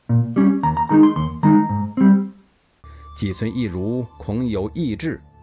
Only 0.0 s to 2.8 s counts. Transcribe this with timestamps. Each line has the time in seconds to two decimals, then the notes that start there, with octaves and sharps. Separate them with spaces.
0.09 A#2
0.36 G3 C#4
0.63 D#2 A#5
0.77 A#5
0.89 D#3 G#3 D#4 A#5
1.03 C6
1.16 D#2 C6
1.43 D#3 G#3 D#4 A#5
1.69 G#2
1.97 G3 C4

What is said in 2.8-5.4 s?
：“季孙意如恐有异志，